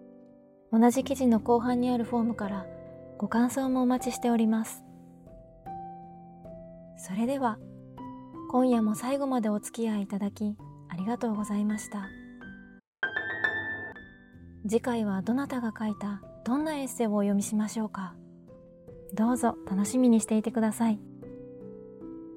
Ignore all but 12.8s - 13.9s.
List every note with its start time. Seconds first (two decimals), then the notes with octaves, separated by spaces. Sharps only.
13.03 G6
13.16 A6
13.30 A#6
13.44 A6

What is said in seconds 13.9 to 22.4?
次回はどなたが書いたどんなエッセイをお読みしましょうか。どうぞ楽しみにしていてください。